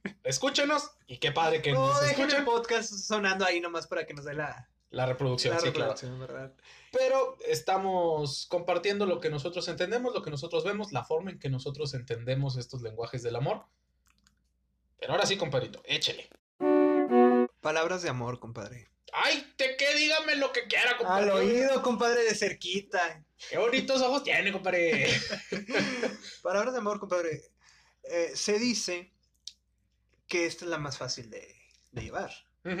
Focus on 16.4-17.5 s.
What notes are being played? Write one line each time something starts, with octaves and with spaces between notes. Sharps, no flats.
D4 F#4
B3 F#4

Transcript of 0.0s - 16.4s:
Escúchenos y qué padre que No, nos dejen el escuchen. podcast sonando ahí nomás para que nos dé la, La reproducción, la sí, claro. reproducción, ¿verdad? Pero estamos compartiendo lo que nosotros entendemos, lo que nosotros vemos, la forma en que nosotros entendemos estos lenguajes del amor. Pero ahora sí, compadrito, échele.